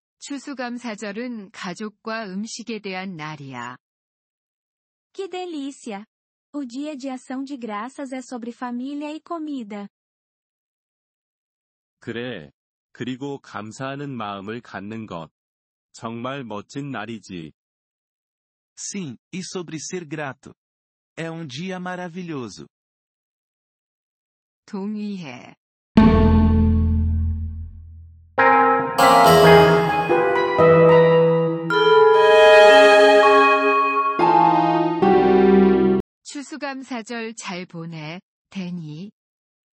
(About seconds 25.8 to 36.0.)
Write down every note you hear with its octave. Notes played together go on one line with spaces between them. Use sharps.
E1 A3
C4 A#4 G#5
A#3 C4 C#4 E5
E2 E4 A#5
D#3 G#4
G#5
F4 G4 B4
B5
E3 D#5 E5
A#5 B5
G#4 A4 B5 F6
D#5 G#5
C#4
C#6
E3 D#4 F4 F5 G#5 A5
C2 G3 F#4 G4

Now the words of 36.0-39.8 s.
추수감사절 잘 보내, 데니.